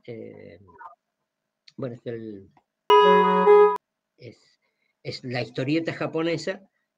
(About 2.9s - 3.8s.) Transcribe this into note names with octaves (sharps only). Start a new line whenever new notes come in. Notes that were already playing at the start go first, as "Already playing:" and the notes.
Already playing: G#4 B5
F#3
G#4
G#4